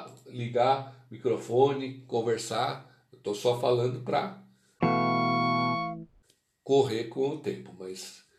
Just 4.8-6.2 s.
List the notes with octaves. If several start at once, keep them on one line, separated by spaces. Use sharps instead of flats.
B2 E3 A3 F5 C#6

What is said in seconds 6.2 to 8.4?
correr com o tempo, mas